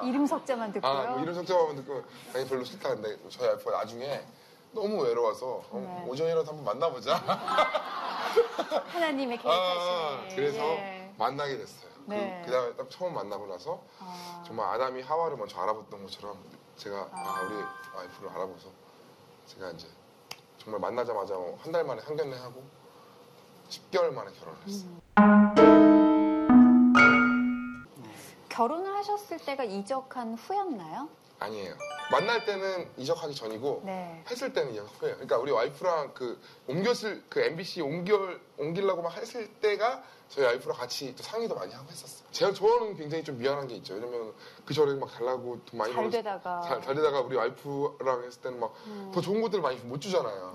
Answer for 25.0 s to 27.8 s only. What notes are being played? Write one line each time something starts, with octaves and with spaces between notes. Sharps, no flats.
G#3
D#4 E4 A4
B3
D#6 F6 C#7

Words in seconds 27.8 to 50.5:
음. 결혼을 하셨을 때가 이적한 후였나요? 아니에요. 만날 때는 이적하기 전이고 네. 했을 때는 이적 후예요. 그러니까 우리 와이프랑 그 옮겼을 그 MBC 옮겨 옮기려고 막 했을 때가 저희 와이프랑 같이 또 상의도 많이 하고 했었어요. 제가 저는 굉장히 좀 미안한 게 있죠. 왜냐면 그 전에 막 달라고 돈 많이 잘 되다가. 잘, 잘 되다가 우리 와이프랑 했을 때는 막더 좋은 것들을 많이 못 주잖아요.